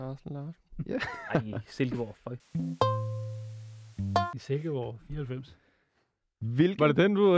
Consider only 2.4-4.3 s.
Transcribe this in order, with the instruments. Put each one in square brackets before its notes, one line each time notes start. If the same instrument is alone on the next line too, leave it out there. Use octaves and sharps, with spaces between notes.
[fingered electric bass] E3 C4
[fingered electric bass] A2 [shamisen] C5
[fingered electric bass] G2
[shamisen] F4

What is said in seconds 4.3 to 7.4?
I Silkeborg, 94. Hvilken... Var det den, du...